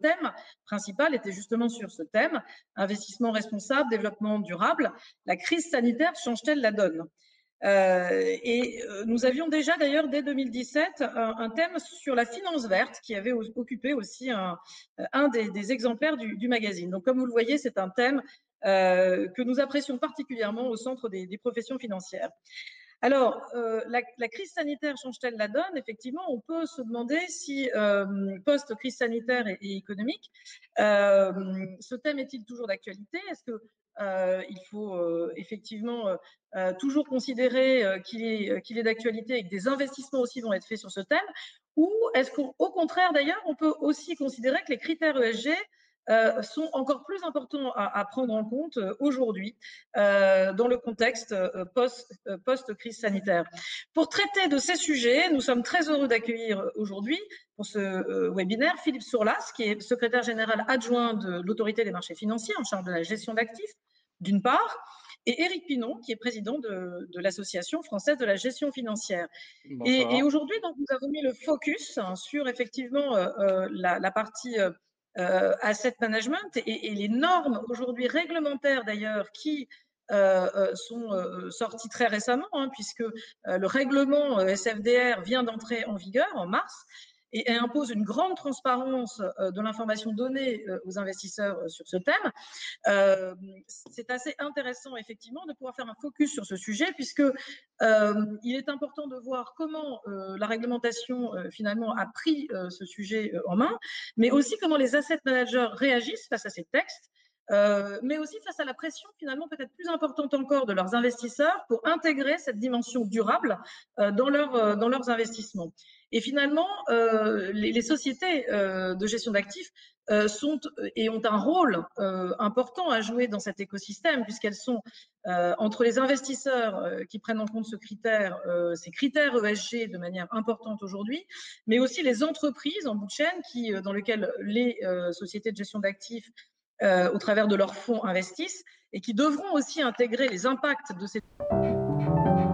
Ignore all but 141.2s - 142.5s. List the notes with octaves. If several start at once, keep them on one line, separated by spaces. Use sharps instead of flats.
D5
C2 E5
C2
D3
E2
A5
F#2 G5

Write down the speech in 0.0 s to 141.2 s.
thème principal était justement sur ce thème, investissement responsable, développement durable. La crise sanitaire change-t-elle la donne? Et euh, nous avions déjà d'ailleurs dès 2017 un, thème sur la finance verte qui avait occupé aussi un, un des, exemplaires du, magazine. Donc comme vous le voyez, c'est un thème euh, que nous apprécions particulièrement au centre des, professions financières. Alors, euh, la, crise sanitaire change-t-elle la donne? Effectivement, on peut se demander si, euh, post-crise sanitaire et, et économique, euh, ce thème est-il toujours d'actualité? Est-ce que euh, il faut euh, effectivement euh, toujours considérer qu'il est, qu'il est d'actualité et que des investissements aussi vont être faits sur ce thème. Ou est-ce qu'au contraire, d'ailleurs, on peut aussi considérer que les critères ESG euh, sont encore plus importants à, à prendre en compte euh, aujourd'hui euh, dans le contexte post, post-crise sanitaire. Pour traiter de ces sujets, nous sommes très heureux d'accueillir aujourd'hui pour ce webinaire Philippe Sourlas, qui est secrétaire général adjoint de l'autorité des marchés financiers en charge de la gestion d'actifs, d'une part, et Éric Pinon, qui est président de, de l'Association française de la gestion financière. Et, et aujourd'hui, donc, nous avons mis le focus hein, sur effectivement euh, la, la, partie euh, asset management et, les normes aujourd'hui réglementaires d'ailleurs qui euh, euh sont euh, sorties très récemment, hein, puisque le règlement SFDR vient d'entrer en vigueur en mars et, impose une grande transparence euh, de l'information donnée euh, aux investisseurs euh, sur ce thème. c'est assez intéressant effectivement de pouvoir faire un focus sur ce sujet puisque il est important de voir comment la réglementation finalement a pris ce sujet en main, mais aussi comment les asset managers réagissent face à ces textes. Euh, mais aussi face à la pression finalement peut-être plus importante encore de leurs investisseurs pour intégrer cette dimension durable euh, dans, leur, euh, dans leurs investissements. Et finalement, les, les, sociétés de gestion d'actifs sont et ont un rôle important à jouer dans cet écosystème puisqu'elles sont entre les investisseurs qui prennent en compte ce critère, ces critères ESG de manière importante aujourd'hui, mais aussi les entreprises en bout de chaîne qui, dans lesquelles les sociétés de gestion d'actifs euh, au travers de leurs fonds investissent et qui devront aussi intégrer les impacts de ces